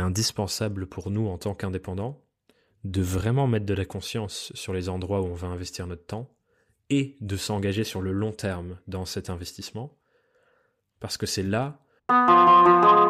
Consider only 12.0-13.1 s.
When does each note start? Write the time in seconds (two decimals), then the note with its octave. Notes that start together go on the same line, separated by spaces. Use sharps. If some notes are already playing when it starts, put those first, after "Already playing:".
12.09 B3
12.28 F3
12.47 F3
12.65 F3
12.83 G#3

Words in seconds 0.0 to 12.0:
indispensable pour nous en tant qu'indépendants de vraiment mettre de la conscience sur les endroits où on va investir notre temps et de s'engager sur le long terme dans cet investissement parce que c'est là